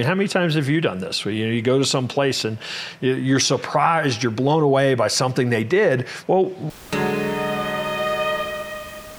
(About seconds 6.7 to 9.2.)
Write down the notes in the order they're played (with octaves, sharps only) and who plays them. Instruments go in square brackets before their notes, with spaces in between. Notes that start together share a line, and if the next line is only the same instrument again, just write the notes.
[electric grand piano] D3 F#3 [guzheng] G#3 [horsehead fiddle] D#5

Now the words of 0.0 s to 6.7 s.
how many times have you done this? You know, you go to some place and you're surprised, you're blown away by something they did. Well,